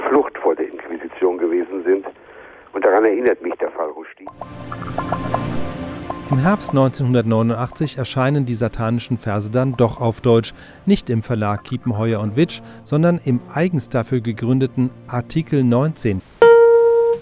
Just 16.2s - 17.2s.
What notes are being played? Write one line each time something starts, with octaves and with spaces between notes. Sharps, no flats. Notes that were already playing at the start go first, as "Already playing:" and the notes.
A#4